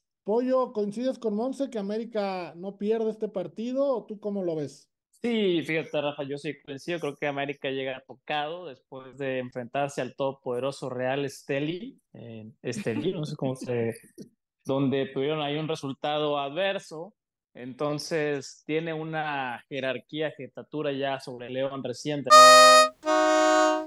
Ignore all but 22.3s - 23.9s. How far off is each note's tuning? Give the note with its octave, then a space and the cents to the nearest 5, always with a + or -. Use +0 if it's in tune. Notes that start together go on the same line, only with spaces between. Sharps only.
C4 -25 D#5 +0
D#4 +0 F#4 -10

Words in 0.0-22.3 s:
Pollo, ¿coincides con Monse que América no pierde este partido o tú cómo lo ves? Sí, fíjate, Rafa, yo sí coincido. Creo que América llega tocado después de enfrentarse al todopoderoso Real Esteli, eh, Esteli, no sé cómo se. donde tuvieron ahí un resultado adverso. Entonces, tiene una jerarquía, jetatura ya sobre León reciente.